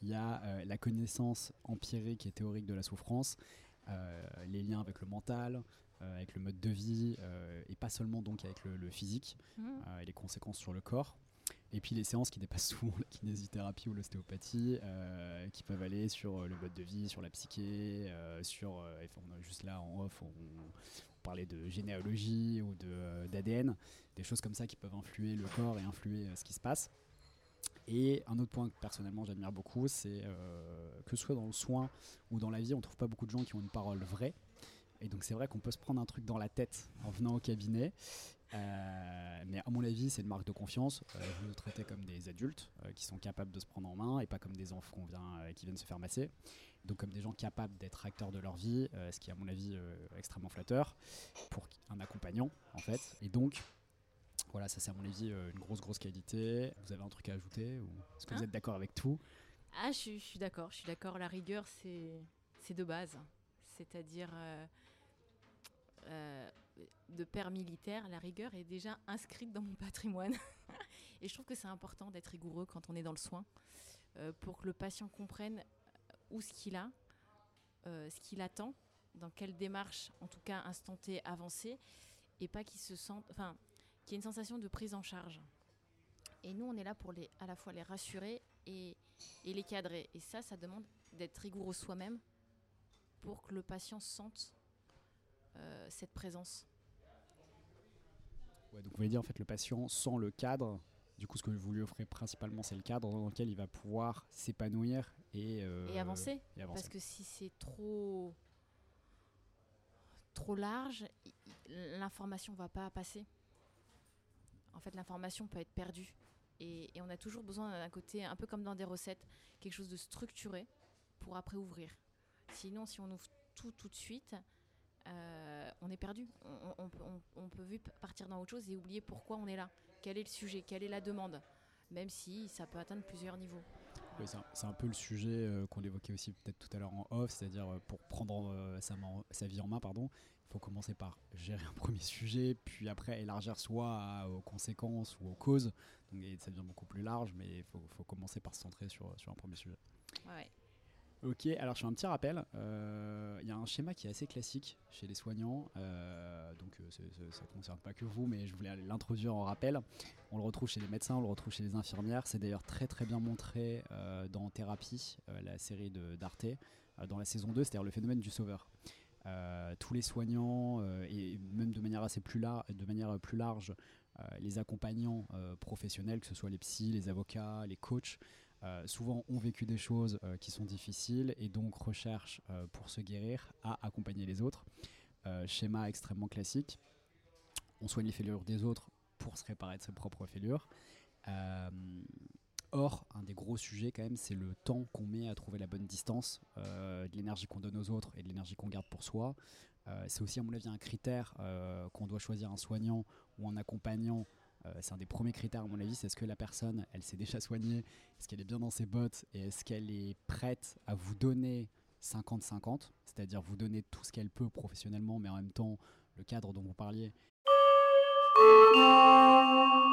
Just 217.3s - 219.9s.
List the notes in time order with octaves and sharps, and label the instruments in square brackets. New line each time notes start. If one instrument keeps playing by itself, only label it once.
[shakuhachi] C#5 [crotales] D6 G7
[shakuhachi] A4 [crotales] C#6
[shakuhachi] C4 [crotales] F7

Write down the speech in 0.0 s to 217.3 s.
Il y a la connaissance empirique et théorique de la souffrance, les liens avec le mental, avec le mode de vie, et pas seulement donc avec le, physique mmh. et les conséquences sur le corps. Et puis les séances qui dépassent souvent la kinésithérapie ou l'ostéopathie, euh, qui peuvent aller sur euh, le mode de vie, sur la psyché, euh, sur, a juste là en off, on, parlait de généalogie ou d'ADN, des choses comme ça qui peuvent influer le corps et influer ce qui se passe. Et un autre point que personnellement j'admire beaucoup, c'est que ce soit dans le soin ou dans la vie, on trouve pas beaucoup de gens qui ont une parole vraie. Et donc c'est vrai qu'on peut se prendre un truc dans la tête en venant au cabinet. Euh, mais à mon avis, c'est une marque de confiance. Euh, vous nous traitez comme des adultes euh, qui sont capables de se prendre en main et pas comme des enfants vient, qui viennent se faire masser. Donc comme des gens capables d'être acteurs de leur vie, ce qui est à mon avis extrêmement flatteur pour un accompagnant en fait. Et donc voilà, ça c'est à mon avis une grosse grosse qualité. Vous avez un truc à ajouter ou est-ce que vous hein êtes d'accord avec tout? Ah, je, je suis d'accord, je suis d'accord. La rigueur, c'est de base. C'est-à-dire euh, de père militaire, la rigueur est déjà inscrite dans mon patrimoine. et je trouve que c'est important d'être rigoureux quand on est dans le soin euh, pour que le patient comprenne où ce qu'il a, euh, ce qu'il attend, dans quelle démarche, en tout cas instantée, avancée, et pas qu'il se sente, enfin, qu'il y ait une sensation de prise en charge. Et nous, on est là pour les, à la fois les rassurer et, et les cadrer. Et ça, ça demande d'être rigoureux soi-même pour que le patient sente euh, cette présence. Ouais, donc vous voulez dire en fait le patient sans le cadre, du coup ce que vous lui offrez principalement c'est le cadre dans lequel il va pouvoir s'épanouir et, euh, et, avancer. Parce que si c'est trop trop large, l'information va pas passer. En fait, l'information peut être perdue. Et, et, on a toujours besoin d'un côté, un peu comme dans des recettes, quelque chose de structuré pour après ouvrir. Sinon, si on ouvre tout tout de suite, euh, on est perdu. On, peut vite partir dans autre chose et oublier pourquoi on est là. Quel est le sujet? Quelle est la demande? Même si ça peut atteindre plusieurs niveaux. c'est un, peu le sujet euh, qu'on évoquait aussi peut-être tout à l'heure en off, c'est-à-dire euh, pour prendre sa, vie en main, pardon, il faut commencer par gérer un premier sujet, puis après élargir soit aux conséquences ou aux causes. Donc ça devient beaucoup plus large, mais il faut, commencer par se centrer sur, sur un premier sujet. Ouais. Ok, alors je fais un petit rappel. Euh, il y a un schéma qui est assez classique chez les soignants, euh, donc euh, ça ne concerne pas que vous, mais je voulais l'introduire en rappel. On le retrouve chez les médecins, on le retrouve chez les infirmières. C'est d'ailleurs très très bien montré dans Thérapie, la série d'Arte, dans la saison 2, c'est-à-dire le phénomène du sauveur. tous les soignants, et même de manière assez plus, de manière plus large, les accompagnants professionnels, que ce soit les psys, les avocats, les coachs, euh, souvent ont vécu des choses euh, qui sont difficiles et donc recherchent euh, pour se guérir à accompagner les autres. Schéma extrêmement classique. On soigne les fêlures des autres pour se réparer de ses propres fêlures. Or, un des gros sujets quand même, c'est le temps qu'on met à trouver la bonne distance de l'énergie qu'on donne aux autres et de l'énergie qu'on garde pour soi. C'est aussi à mon avis un critère qu'on doit choisir un soignant ou un accompagnant. Euh, c'est un des premiers critères à mon avis, c'est est-ce que la personne, elle s'est déjà soignée, est-ce qu'elle est bien dans ses bottes et est-ce qu'elle est prête à vous donner 50-50, c'est-à-dire vous donner tout ce qu'elle peut professionnellement, mais en même temps le cadre dont vous parliez,